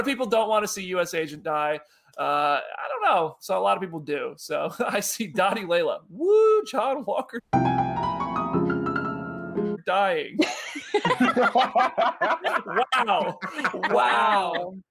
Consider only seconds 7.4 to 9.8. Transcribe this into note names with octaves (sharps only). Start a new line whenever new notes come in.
C2 C3 F3 G5
G#5
G5
A#5
B5
C#6
D#6
F2 C#3 F3 G#3 E6
F6
E6
F6
E6
F3 G#3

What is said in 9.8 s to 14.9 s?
dying. Wow. Wow.